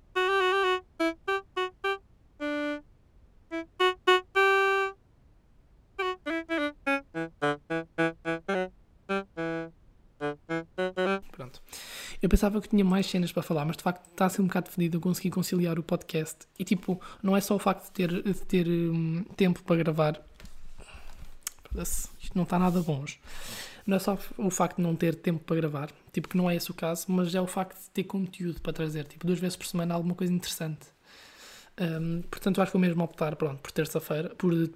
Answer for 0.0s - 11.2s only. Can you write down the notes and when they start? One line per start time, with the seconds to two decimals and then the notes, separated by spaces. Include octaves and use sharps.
0.16 F#4
0.29 G4
0.41 F#4
0.53 G4
0.64 F#4
1.00 E4
1.28 G4
1.57 F#4
1.84 G4
2.41 D4
3.52 E4
3.80 F#4
4.08 F#4
4.36 G4
5.99 G4
6.03 F#4
6.27 D4
6.31 E4
6.50 E4
6.58 D4
6.87 C#4
7.15 E3
7.43 D3
7.70 E3
7.98 E3
8.26 E3
8.49 G3
8.55 F#3
9.10 G3
9.38 E3
10.21 D3
10.50 E3
10.78 F#3
10.97 F#3
11.06 G3